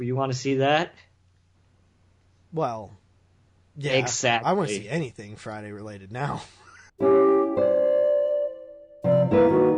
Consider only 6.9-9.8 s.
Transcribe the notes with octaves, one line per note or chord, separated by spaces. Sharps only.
C#4 E4 G4
C5 D5
C3 F3 D5
A#3 E4 A#4 B4
D#3 F#4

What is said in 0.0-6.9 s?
You want to see that? Well, yeah, Exactly. I want to see anything Friday related now.